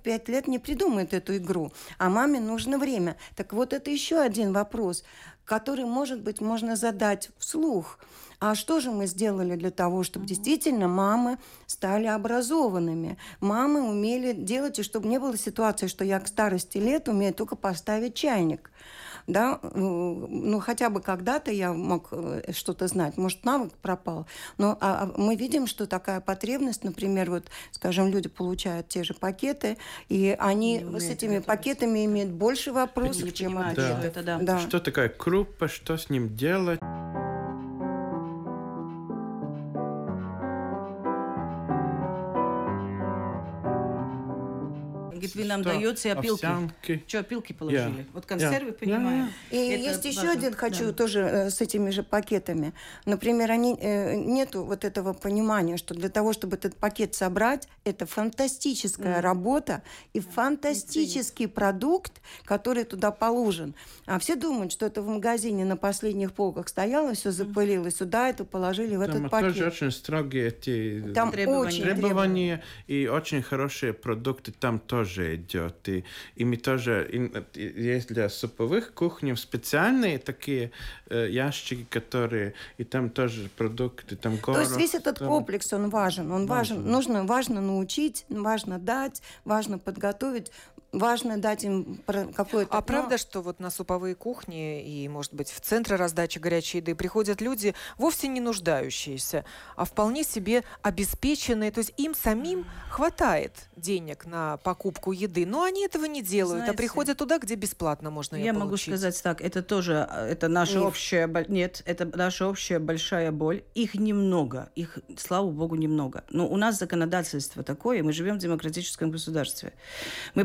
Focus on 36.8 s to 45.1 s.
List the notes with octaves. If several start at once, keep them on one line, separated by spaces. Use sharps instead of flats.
E2
C3 G3 C4
C3
F#3 C4
E3
G3 B3
E3
A3 C4 G4
D3
A3 D4 F#4 B4
F#2
F#3 C4
G3
C4 E4 G4 B4
E2
D3 G3 C4 F#4
F#3
B3 E4 B4 D5
G2
F#3 B3 D4
E2
B2 G3 D4 F#4
C3
G3 B3 D4
D3
G3